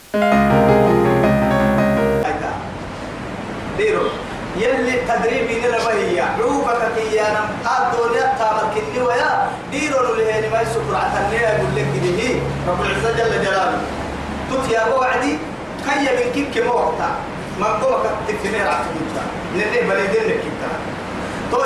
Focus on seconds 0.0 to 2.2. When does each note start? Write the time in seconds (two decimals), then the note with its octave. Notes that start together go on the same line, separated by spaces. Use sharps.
0.14 G#3
0.22 F5
0.32 C#2 D#5
0.50 C3 A#4
0.68 C3 G#4
0.87 F3 D#5
1.05 C3 C#5
1.23 C#2 D#5
1.42 C3
1.51 C#5
1.60 C#2
1.78 C#2 D#5
1.97 C#2 A#4